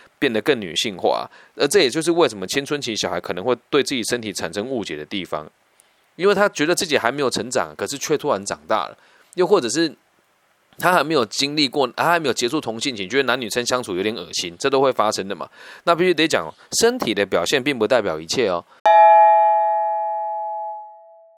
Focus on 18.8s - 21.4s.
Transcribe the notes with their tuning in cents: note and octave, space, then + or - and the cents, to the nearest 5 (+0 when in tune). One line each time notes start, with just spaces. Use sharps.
E5 +0 G#5 +30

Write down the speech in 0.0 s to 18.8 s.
变得更女性化，而这也就是为什么青春期小孩可能会对自己身体产生误解的地方。因为他觉得自己还没有成长，可是却突然长大了；又或者是他还没有经历过，他还没有接触同性情，觉得男女生相处有点恶心，这都会发生的嘛。那必须得讲，身体的表现并不代表一切哦，